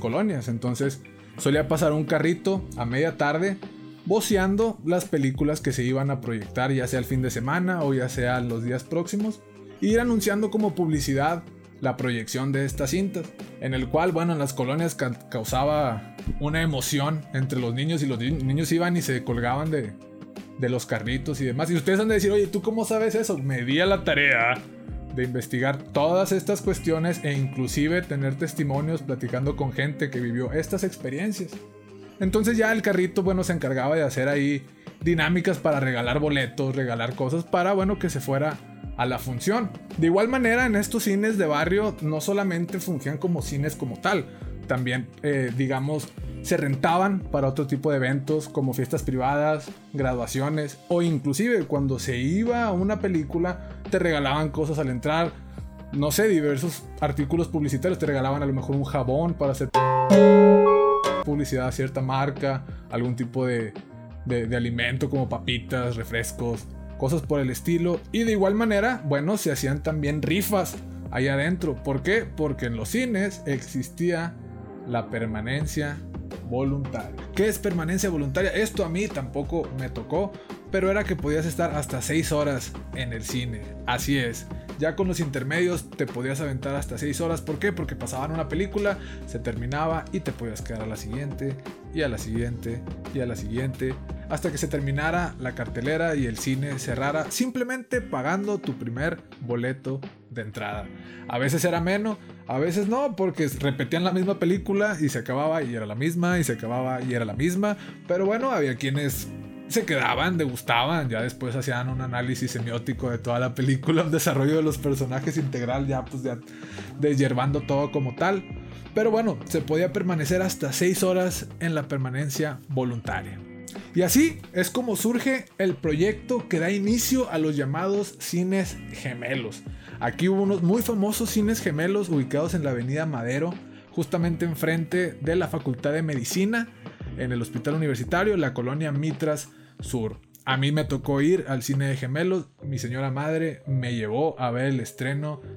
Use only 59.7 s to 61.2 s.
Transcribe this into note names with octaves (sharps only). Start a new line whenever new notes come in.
C3 A5
G3 C#4 G#4 A4
C#6
G2 F#3